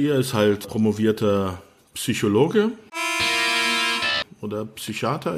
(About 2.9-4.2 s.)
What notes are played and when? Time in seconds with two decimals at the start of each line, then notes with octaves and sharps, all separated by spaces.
2.95 E4 F4
3.21 A#3
4.03 D5 E5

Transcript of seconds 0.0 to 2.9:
ihr ist halt promovierter Psychologe